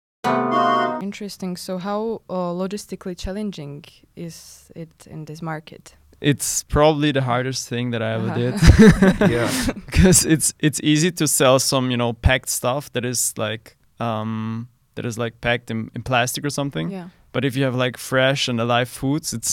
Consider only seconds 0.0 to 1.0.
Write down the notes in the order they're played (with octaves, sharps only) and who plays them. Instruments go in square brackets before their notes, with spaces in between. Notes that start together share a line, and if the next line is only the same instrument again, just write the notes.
[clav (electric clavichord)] C3 A3 [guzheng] B3
[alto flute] D#4 [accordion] F#4 F5 C6